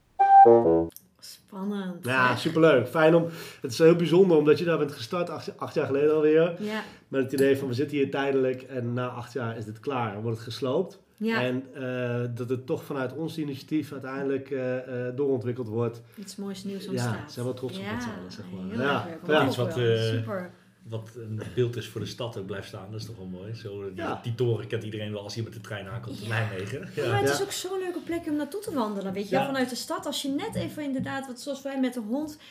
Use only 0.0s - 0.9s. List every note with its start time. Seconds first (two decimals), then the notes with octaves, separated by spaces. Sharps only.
0.20 G5
0.46 A#2
0.65 E2